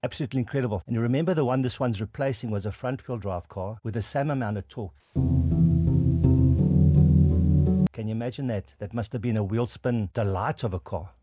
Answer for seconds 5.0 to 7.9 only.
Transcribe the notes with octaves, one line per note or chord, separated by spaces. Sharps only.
F#1 E2 C3 E3
F#1 E2 C3 E3
F#1 E2 C3 E3
F#1 E2 C3 E3
E2 D3 F#3
E2 D3 F#3
E2 D3 F#3
D3 F#3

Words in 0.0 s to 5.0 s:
Absolutely incredible. And you remember the one this one's replacing was a front wheel drive car with the same amount of torque.